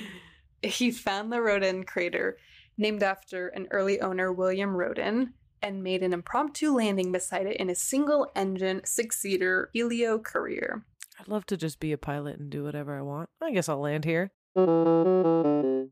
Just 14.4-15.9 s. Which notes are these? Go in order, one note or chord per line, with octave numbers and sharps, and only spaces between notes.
F#3
E3
E3
F#3
E3
D3
C3